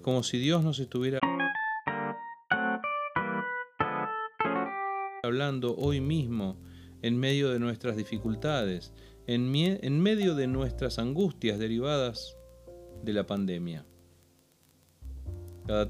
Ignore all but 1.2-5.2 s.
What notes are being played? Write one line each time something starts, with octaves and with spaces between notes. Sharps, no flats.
F3 A#3 C#4 A#5
G#5
A5
D3 G3 A#3 A#5
F#3 A3 C4 F#5
D5
E3 G3 A#3 B4
D3 F3 G#3 B3 A4
A4
F3 A3 C#4 G#4
F#4
G4